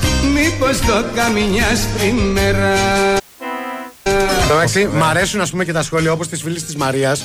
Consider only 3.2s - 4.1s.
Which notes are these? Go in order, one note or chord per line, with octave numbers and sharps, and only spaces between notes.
B3 C4 E4